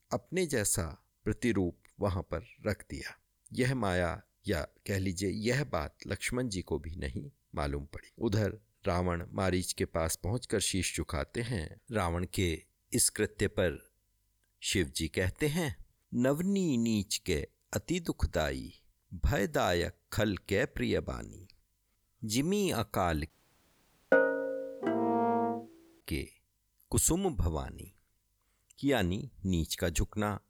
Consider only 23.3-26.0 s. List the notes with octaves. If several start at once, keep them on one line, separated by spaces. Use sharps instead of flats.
C#4 A#4 C5 D#5
A2 A#3 E4 G4